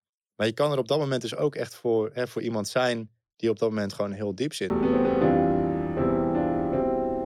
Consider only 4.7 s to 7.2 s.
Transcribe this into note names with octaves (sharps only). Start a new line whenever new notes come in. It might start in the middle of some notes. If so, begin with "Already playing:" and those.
Already playing: E2 B2 G3 A3
B3
C4
G3 B3
F2 E3 G3 D4 F4
E2 C3 E3 G3 C4 E4
D4 F4
B2 G3 C4 E4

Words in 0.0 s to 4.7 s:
Maar je kan er op dat moment dus ook echt voor, hè, voor iemand zijn die op dat moment gewoon heel diep zit.